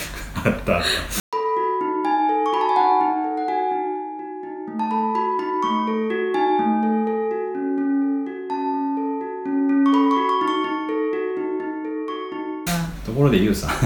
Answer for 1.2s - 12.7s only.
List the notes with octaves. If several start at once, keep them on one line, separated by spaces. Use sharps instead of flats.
A4 B5
F#4
D#4
D#4 G#5
A4
C#6
F#4 B5
A5
G#5
D#4 F#5
D#4
A4
F#5
F#4 G#5
D#4
D#4
F#4
D#4
A3
A5
A4 B5
F#4 B5
D#4 B5
A3 C#6
A4
F#4
D#4 G#5
A3
A4
A4
F#4
C#4
C#4
A4
F#4
C#4 A5
C#4
A4
F#4
C#4
C#4
C#6
A4 B5
C#6
F#4
C#6
D#4
C#6
D#4
A4
F#4
D#4
D#4
A4
F#4 C#6
D#4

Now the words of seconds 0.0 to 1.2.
あった